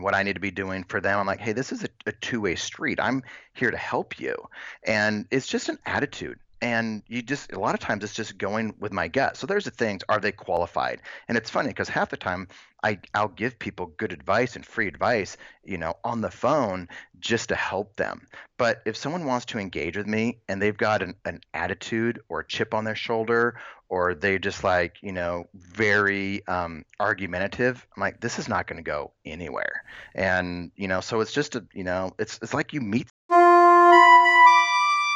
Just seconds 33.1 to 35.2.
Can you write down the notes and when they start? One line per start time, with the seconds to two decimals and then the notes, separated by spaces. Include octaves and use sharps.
33.31 F4
33.92 B5
34.24 B5
34.46 D6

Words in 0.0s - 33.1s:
what I need to be doing for them. I'm like, hey, this is a, a two way street. I'm here to help you, and it's just an attitude and you just a lot of times it's just going with my gut so there's the things are they qualified and it's funny because half the time I, i'll give people good advice and free advice you know on the phone just to help them. But if someone wants to engage with me and they've got an, an attitude or a chip on their shoulder or they just like you know very um, argumentative i'm like this is not going to go anywhere. And you know so it's just a you know it's it's like you meet